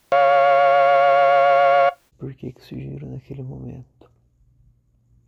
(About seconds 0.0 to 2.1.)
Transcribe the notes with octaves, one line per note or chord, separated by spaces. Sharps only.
C#5 F5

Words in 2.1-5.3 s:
por que, que surgiram naquele momento.